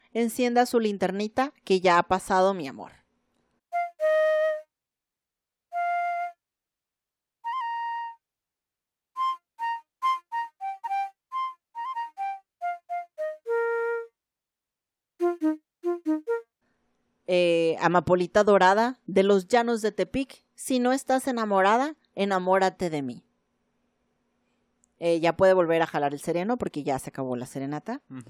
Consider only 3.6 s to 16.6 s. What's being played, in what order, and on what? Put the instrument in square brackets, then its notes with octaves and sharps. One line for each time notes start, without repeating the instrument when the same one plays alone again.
[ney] F5
D#5
F5
A#5
C6
A#5
C6
A#5
C6
A#5
G5
A#5
G5
C6
A#5
C6
A#5
G5
F5
F5
D#5
A#4
F4
D#4
F4
D#4
A#4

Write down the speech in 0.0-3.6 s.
Encienda su linternita que ya ha pasado mi amor.